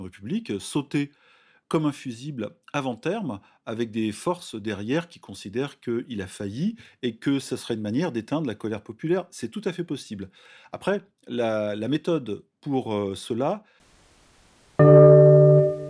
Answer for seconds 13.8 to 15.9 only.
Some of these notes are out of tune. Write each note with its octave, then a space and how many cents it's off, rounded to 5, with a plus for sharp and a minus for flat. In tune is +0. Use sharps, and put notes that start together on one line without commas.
D3 +0 G4 -35 D5 +40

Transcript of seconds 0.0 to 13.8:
République, sauter comme un fusible avant terme, avec des forces derrière qui considèrent qu'il a failli et que ce serait une manière d'éteindre la colère populaire. C'est tout à fait possible. Après, la méthode pour cela,